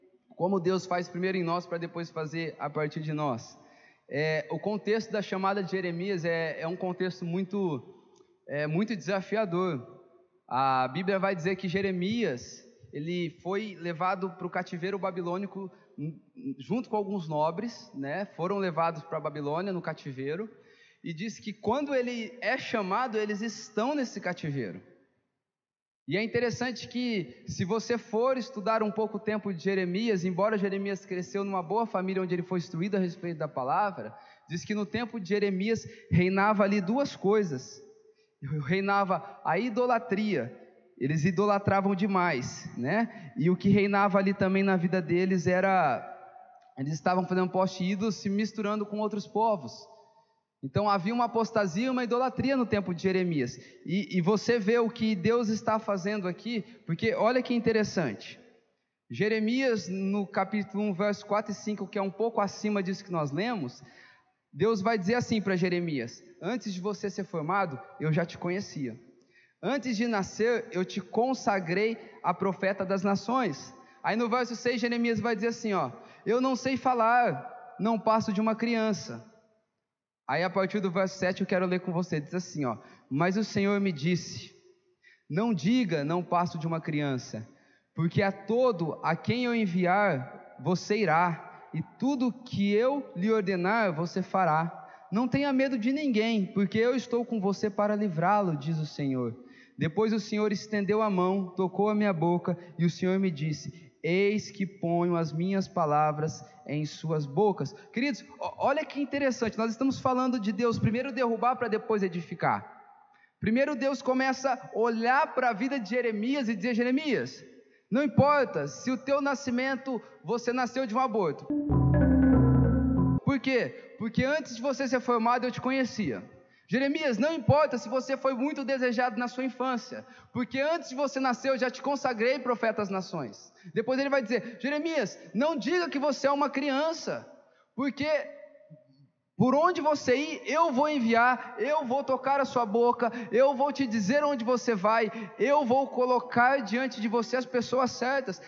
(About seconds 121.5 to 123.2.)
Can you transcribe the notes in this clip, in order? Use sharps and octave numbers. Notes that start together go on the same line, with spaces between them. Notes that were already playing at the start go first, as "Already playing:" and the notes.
Already playing: D4
D2 C3 F3
D4
C4
C4
D2 C3 F3 A#3
A#3
C4
C3 F3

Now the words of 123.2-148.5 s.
Por quê? Porque antes de você ser formado eu te conhecia. Jeremias, não importa se você foi muito desejado na sua infância, porque antes de você nascer eu já te consagrei profeta às nações. Depois ele vai dizer: Jeremias, não diga que você é uma criança, porque por onde você ir, eu vou enviar, eu vou tocar a sua boca, eu vou te dizer onde você vai, eu vou colocar diante de você as pessoas certas.